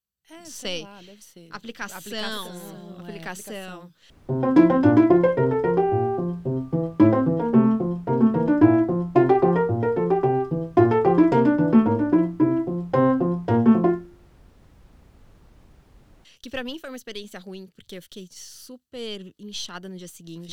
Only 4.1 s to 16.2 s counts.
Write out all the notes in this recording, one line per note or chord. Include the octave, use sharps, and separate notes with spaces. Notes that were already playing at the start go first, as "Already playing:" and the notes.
C3
C4
F3 E4
C4
A#2 D4
E4
F3 F4
C5
C3 A#4
A4
F3 A#4
G4
A#2
F3
C3
E3
A2 E4
C4
E3
A#3
C3 A3
F3
C3 A#3
A3
E3 A#3
D4
A#2 E4
F3
C3 F4
G4
F3 G4
A#4
A#2
A#4
F3 A4
G4
C3 G4
E3
A#2 F4
A4
F3 G4
E4
C3 A#3
D4
E3 D4
A3
A2 A#3
D4
F3 E4
C3 E4
F3
C3 C4
F3
A#2 A#3
A3
F3
F4